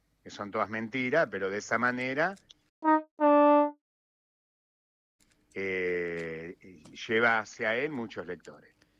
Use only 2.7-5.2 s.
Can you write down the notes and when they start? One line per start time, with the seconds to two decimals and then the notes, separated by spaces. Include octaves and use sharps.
2.84 D#4
3.21 D4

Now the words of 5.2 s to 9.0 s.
eh, lleva hacia él muchos lectores.